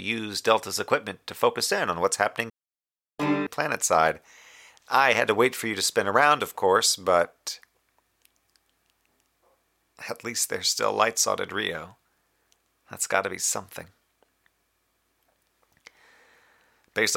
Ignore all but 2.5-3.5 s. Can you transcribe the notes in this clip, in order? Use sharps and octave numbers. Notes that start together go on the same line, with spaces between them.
D3 G3 D4